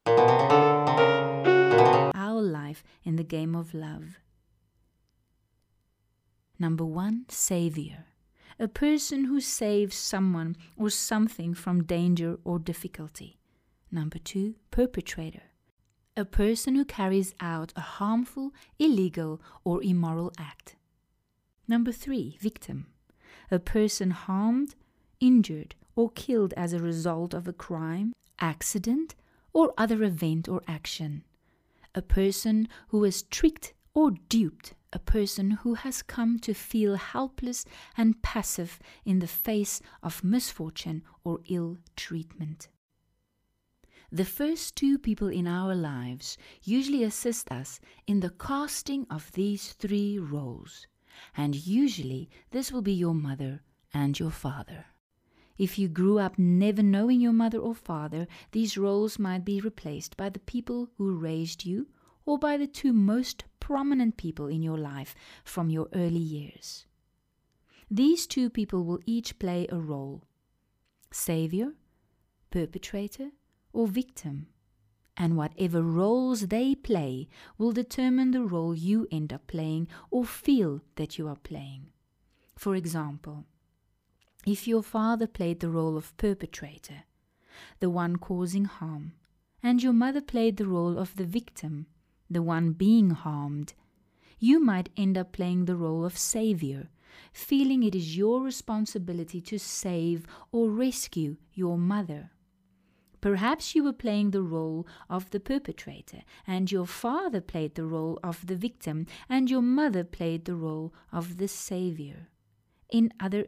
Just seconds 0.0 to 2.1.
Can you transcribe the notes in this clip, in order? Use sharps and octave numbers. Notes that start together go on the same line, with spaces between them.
A#2
B2
C3
C#3
D3 A4
C3
C#3 A#4
F#4
A#2
B2
C3
C#3